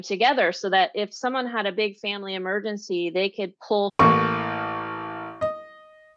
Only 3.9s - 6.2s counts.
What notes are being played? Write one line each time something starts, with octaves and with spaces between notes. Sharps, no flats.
A1 A2 A#3 C#6
D#5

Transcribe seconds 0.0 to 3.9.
together so that if someone had a big family emergency they could pull